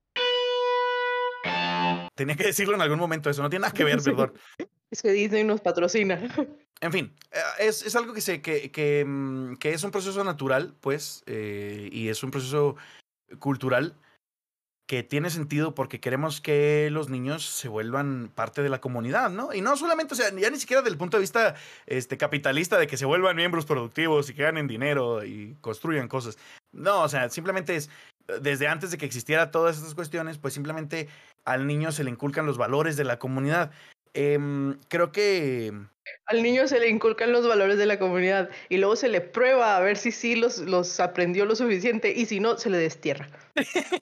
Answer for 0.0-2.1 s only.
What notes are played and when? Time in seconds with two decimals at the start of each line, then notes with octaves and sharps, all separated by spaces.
0.18 B4
1.45 F2 A5